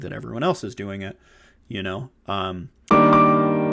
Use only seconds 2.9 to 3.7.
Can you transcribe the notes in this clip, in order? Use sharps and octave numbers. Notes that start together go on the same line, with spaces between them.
D#3 G3 A#3 D4 D6
D6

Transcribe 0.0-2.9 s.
that everyone else is doing it. You know, um,